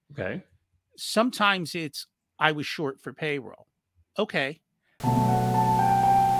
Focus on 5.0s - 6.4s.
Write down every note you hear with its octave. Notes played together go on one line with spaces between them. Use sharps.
B2 F#3 A3 A5
F#5
A5
G5
G5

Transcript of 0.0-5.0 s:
Okay. Sometimes it's I was short for payroll. Okay.